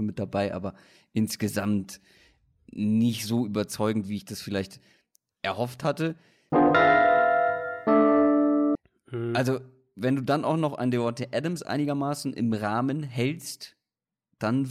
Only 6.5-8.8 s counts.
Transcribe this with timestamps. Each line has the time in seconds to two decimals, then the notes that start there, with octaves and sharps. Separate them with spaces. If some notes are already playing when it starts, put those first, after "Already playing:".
6.52 D#3 B3 D4 F4 G#4 C5
6.74 B4 E5 F5 F6 A6 A#6
7.87 A3 D4 D5 E5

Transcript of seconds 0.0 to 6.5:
mit dabei, aber insgesamt nicht so überzeugend, wie ich das vielleicht erhofft hatte.